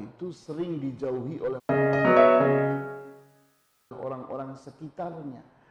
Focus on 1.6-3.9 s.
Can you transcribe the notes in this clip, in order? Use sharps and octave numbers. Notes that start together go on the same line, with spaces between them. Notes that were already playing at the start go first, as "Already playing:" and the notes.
C#3 D#5
D#5
F#3 B3
C#5 E5
C#3 D#5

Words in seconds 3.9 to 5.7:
orang-orang sekitarnya.